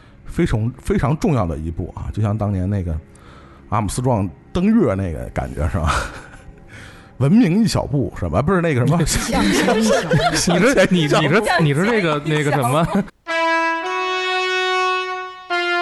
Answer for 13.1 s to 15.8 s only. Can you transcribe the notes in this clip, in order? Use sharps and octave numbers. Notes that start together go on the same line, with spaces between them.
E4
F#4
F4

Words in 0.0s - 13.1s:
非常非常重要的一步啊！就像当年那个阿姆斯壮登月那个感觉是吧？文明一小步是吧？不是那个什么？你是你你是你是那个那个什么？